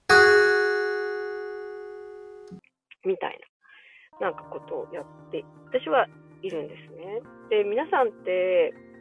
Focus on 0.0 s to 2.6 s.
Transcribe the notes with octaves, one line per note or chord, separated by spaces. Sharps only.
F#4 G#4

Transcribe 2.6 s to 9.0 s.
みたいな、なんかことをやって、私はいるんですね。で、皆さんって、